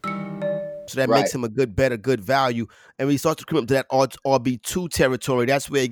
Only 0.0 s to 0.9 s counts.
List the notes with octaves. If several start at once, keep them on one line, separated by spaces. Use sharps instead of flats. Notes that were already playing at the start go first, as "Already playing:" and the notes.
D#3 E3 G3 E6 C#7
D5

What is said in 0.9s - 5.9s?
So that right. makes him a good, better, good value. And when he starts to come up to that RB two territory, that's where it